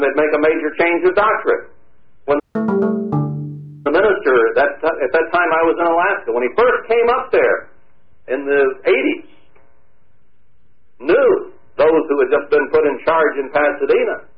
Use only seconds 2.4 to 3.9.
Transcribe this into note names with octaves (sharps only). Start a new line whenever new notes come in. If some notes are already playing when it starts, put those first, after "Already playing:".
A3
G3
A3
D3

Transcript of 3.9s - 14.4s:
the minister, that, at that time I was in Alaska, when he first came up there in the 80s, knew those who had just been put in charge in Pasadena.